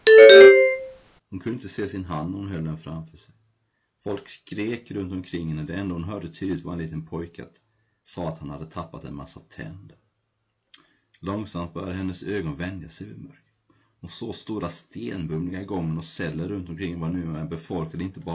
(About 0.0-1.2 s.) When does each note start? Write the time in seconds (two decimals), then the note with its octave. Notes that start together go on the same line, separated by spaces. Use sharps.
0.07 A4
0.18 C#5
0.29 G4
0.41 C5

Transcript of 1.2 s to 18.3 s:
Hon kunde inte se sin hand när hon höll den framför sig. Folk skrek runt omkring henne. Det enda hon hörde tydligt var en liten pojke att sa att han hade tappat en massa tänder. Långsamt började hennes ögon vänja sig vid mörkret. De såg stora stenbumlingar i gången och celler runt omkring var numera befolkade inte bara